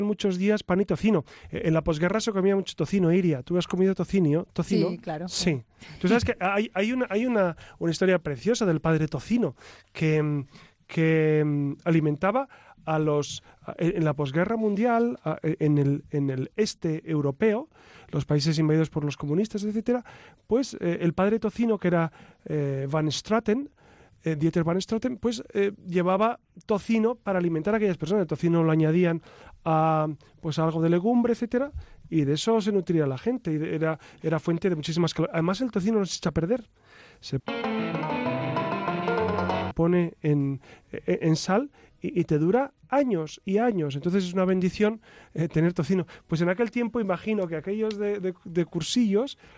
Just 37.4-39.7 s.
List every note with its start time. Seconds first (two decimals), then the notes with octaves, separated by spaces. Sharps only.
37.48 A#3 C#4
37.64 A3 C4
37.79 E3
37.94 D#3 C#4
38.03 D#4
38.10 B3 D4
38.26 C3 E4
38.41 D#3
38.56 G3 E4
38.72 G3 F4
38.87 F3 F4
39.02 F3
39.08 A#3
39.18 F#2 A3
39.28 G#3
39.33 F#2 F3
39.49 F#3 E4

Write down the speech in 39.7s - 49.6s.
pone en, e, en sal y, te dura años y años. Entonces es una bendición eh, tener tocino. Pues en aquel tiempo imagino que aquellos de, de cursillos,